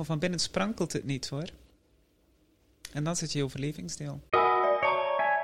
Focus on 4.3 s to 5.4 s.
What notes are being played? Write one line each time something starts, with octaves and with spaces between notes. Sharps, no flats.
F#4 A#4 D#5 F#5 G#5 B5 E6
D5 E5
C#5 D5 A5 A#5 C#6
E5 G#5